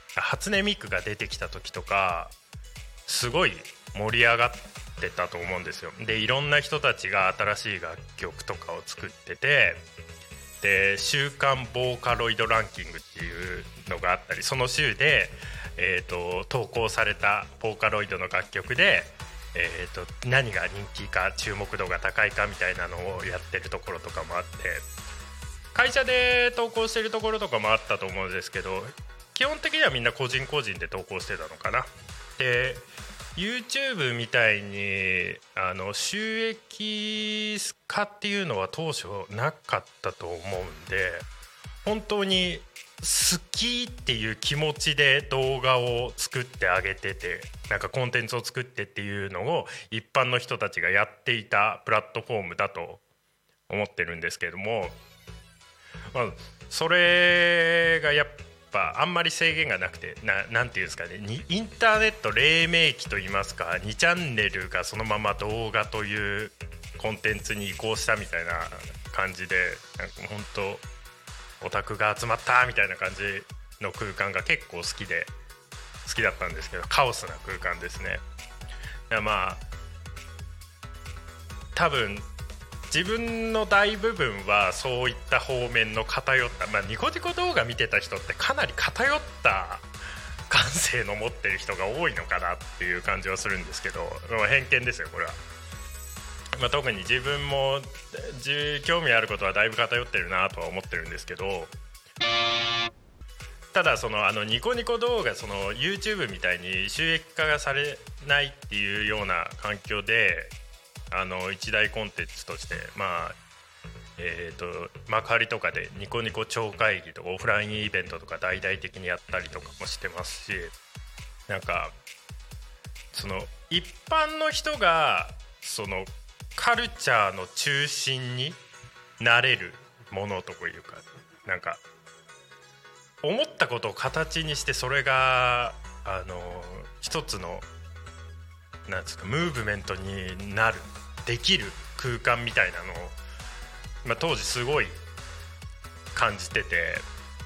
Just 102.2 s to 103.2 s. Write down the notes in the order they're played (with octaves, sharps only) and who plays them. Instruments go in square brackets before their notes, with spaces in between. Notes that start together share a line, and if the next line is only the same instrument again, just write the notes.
[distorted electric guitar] F4 D5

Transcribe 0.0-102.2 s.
初音ミクが出てきた時とかすごい盛り上がってたと思うんですよ。でいろんな人たちが新しい楽曲とかを作っててで週刊ボーカロイドランキングっていうのがあったりその週で、えーと、投稿されたボーカロイドの楽曲で、えーと、と何が人気か注目度が高いかみたいなのをやってるところとかもあって会社で投稿してるところとかもあったと思うんですけど基本的にはみんな個人個人で投稿してたのかな。で YouTube みたいにあの収益化っていうのは当初なかったと思うんで 本当に好きっていう気持ちで動画を作ってあげててなんかコンテンツを作ってっていうのを一般の人たちがやっていたプラットフォームだと思ってるんですけども、まあ、それがやっ ぱあんまり制限がなくてななんていうんですかねインターネット黎明期といいますか2チャンネルがそのまま動画という コンテンツに移行したみたいな感じでなんか本当オタクが集まったみたいな感じの空間が結構好きで好きだったんですけどカオスな空間ですね。まあ多分自分の大部分はそういった方面の偏った、まあ、ニコニコ動画見てた人ってかなり偏った感性の持ってる人が多いのかなっていう感じはするんですけど偏見ですよこれは。まあ、特に自分も興味あることはだいぶ偏ってるなとは思ってるんですけど